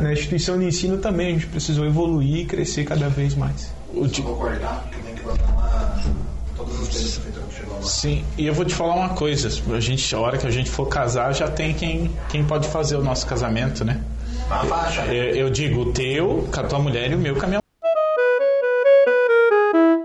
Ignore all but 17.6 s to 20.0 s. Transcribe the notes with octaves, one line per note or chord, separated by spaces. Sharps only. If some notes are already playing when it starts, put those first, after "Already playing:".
E5
D#5
B4
C#5
B4
C#5
B4
A#4
G#4
E4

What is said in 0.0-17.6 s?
Na instituição de ensino também a gente precisou evoluir e crescer cada vez mais. Eu vou cortar, porque tem que botar. Todas as. Sim, e eu vou te falar uma coisa, a gente, a hora que a gente for casar, já tem quem, quem pode fazer o nosso casamento, né? Faixa. Eu, eu digo o teu com a tua mulher e o meu com a minha